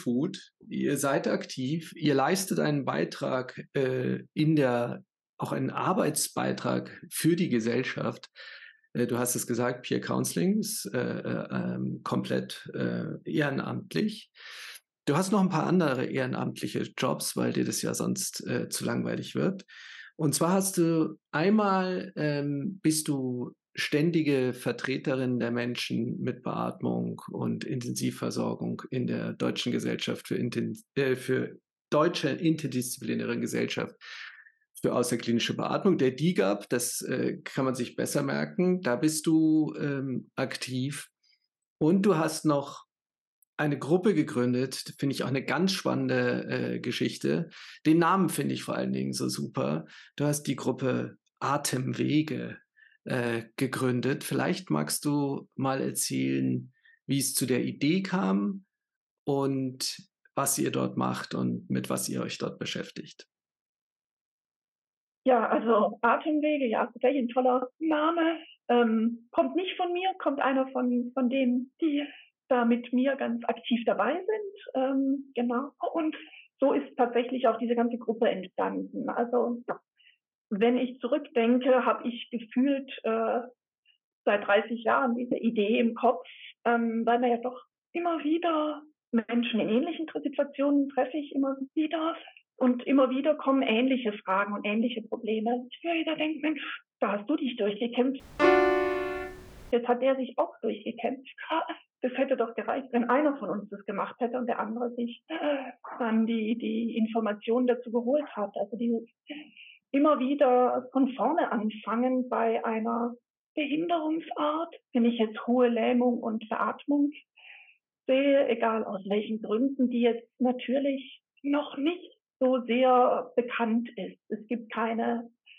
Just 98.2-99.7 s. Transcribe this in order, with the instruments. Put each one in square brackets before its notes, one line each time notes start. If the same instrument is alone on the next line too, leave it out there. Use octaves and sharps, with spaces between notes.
[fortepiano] D4 F4 F#4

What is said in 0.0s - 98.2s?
tut, ihr seid aktiv, ihr leistet einen Beitrag in der, auch einen Arbeitsbeitrag für die Gesellschaft, du hast es gesagt, Peer Counseling ist äh, äh, ähm, komplett äh, ehrenamtlich. Du hast noch ein paar andere ehrenamtliche Jobs, weil dir das ja sonst äh, zu langweilig wird. Und zwar hast du einmal ähm, bist du ständige Vertreterin der Menschen mit Beatmung und Intensivversorgung in der Deutschen Gesellschaft für, Inten äh, für deutsche interdisziplinäre Gesellschaft für außerklinische Beatmung, der DIGAP, das äh, kann man sich besser merken, da bist du ähm, aktiv. Und du hast noch eine Gruppe gegründet, finde ich auch eine ganz spannende äh, Geschichte. Den Namen finde ich vor allen Dingen so super. Du hast die Gruppe Atemwege äh, gegründet. Vielleicht magst du mal erzählen, wie es zu der Idee kam und was ihr dort macht und mit was ihr euch dort beschäftigt. Ja, also Atemwege, ja, tatsächlich ein toller Name. Ähm, kommt nicht von mir, kommt einer von, von denen, die da mit mir ganz aktiv dabei sind. Ähm, genau. Und so ist tatsächlich auch diese ganze Gruppe entstanden. Also wenn ich zurückdenke, habe ich gefühlt äh, seit 30 Jahren diese Idee im Kopf, ähm, weil wir ja doch immer wieder Menschen in ähnlichen Situationen treffe ich immer wieder und immer wieder kommen ähnliche Fragen und ähnliche Probleme. Jeder denkt, Mensch, da hast du dich durchgekämpft,